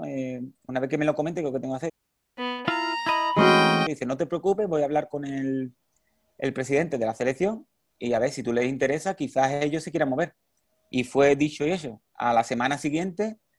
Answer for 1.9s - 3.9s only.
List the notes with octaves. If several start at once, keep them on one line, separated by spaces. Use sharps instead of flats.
B3
E4 F4 F5 A#5
E4 D#5 B5
E3 G#3 A3 C4 C#4 F#4 D#5 G5